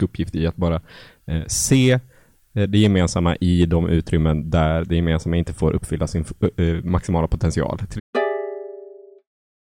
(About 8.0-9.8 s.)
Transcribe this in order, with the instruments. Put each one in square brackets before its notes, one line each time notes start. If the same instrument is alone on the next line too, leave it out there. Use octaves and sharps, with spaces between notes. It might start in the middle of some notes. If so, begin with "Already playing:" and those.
[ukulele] G4 G#4 D5 E5